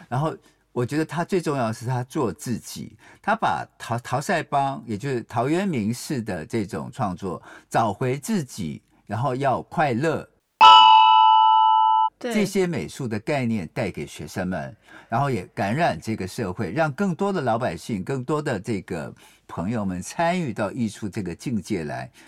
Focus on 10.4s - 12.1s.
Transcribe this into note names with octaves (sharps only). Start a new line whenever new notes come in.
A5 B5 E6 F#7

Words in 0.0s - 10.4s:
然后我觉得他最重要的是他做自己，他把陶陶塞邦，也就是陶渊明式的这种创作，找回自己，然后要快乐。